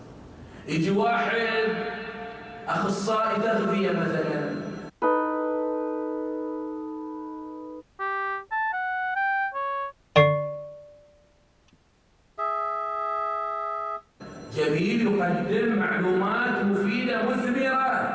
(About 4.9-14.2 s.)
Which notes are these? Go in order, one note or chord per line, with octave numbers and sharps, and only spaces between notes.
D#4 A4 B4
G4
A5
F#5
G5
C#5
D3 D5 C#6 C7
G#4 E5